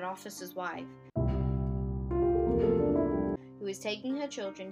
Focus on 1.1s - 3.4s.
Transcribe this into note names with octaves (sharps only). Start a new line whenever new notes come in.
C2 A#2 G3 E4 E5
F4
G4
A4
E2 C3 F3 A#3 A#4
A3 A4
D4
D4
E4
G3 G4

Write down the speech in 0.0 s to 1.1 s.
officer's wife,